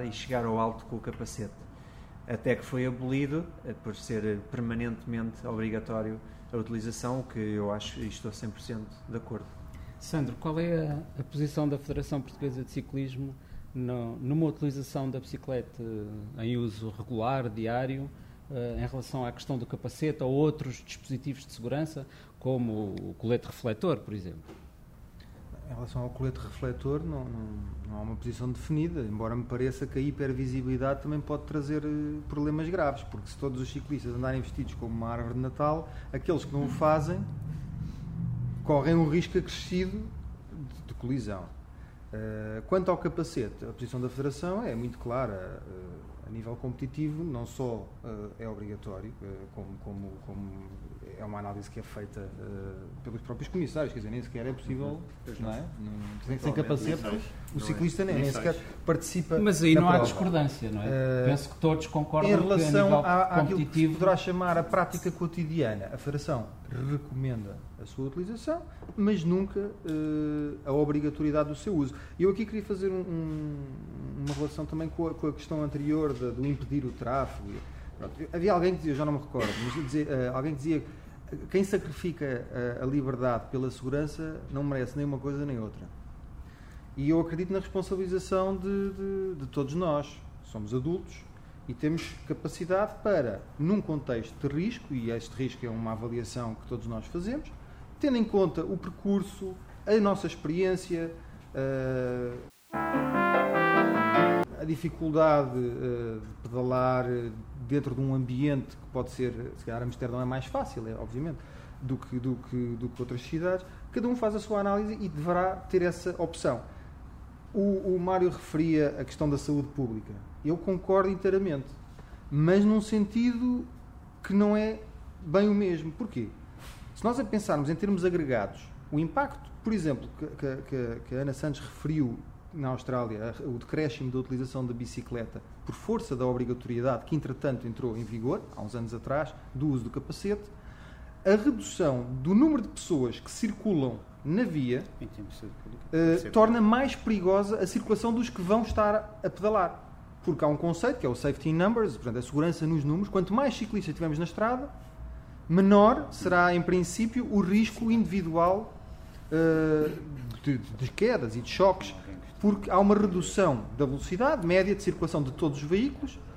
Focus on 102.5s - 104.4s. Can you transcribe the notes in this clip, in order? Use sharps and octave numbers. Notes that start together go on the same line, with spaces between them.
D2 E4
D3 A3 C4
G3 F4
D4 G4 C5 E5
E3 G4
G3 A#3 E4
A2 E4
F3 A3 D4 F4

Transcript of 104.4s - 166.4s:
a dificuldade eh, de pedalar dentro de um ambiente que pode ser, se calhar Amsterdão é mais fácil, é, obviamente, do que, do, que, do que outras cidades, cada um faz a sua análise e deverá ter essa opção. O, o Mário referia a questão da saúde pública. Eu concordo inteiramente mas num sentido que não é bem o mesmo. Porquê? Se nós a pensarmos em termos agregados, o impacto, por exemplo, que, que, que a Ana Santos referiu na Austrália, o decréscimo da utilização da bicicleta por força da obrigatoriedade que, entretanto, entrou em vigor, há uns anos atrás, do uso do capacete, a redução do número de pessoas que circulam na via uh, torna mais perigosa a circulação dos que vão estar a pedalar porque há um conceito que é o safety in numbers, portanto, a segurança nos números. Quanto mais ciclistas tivermos na estrada, menor será, em princípio, o risco individual uh, de, de, quedas e de choques, porque há uma redução da velocidade média de circulação de todos os veículos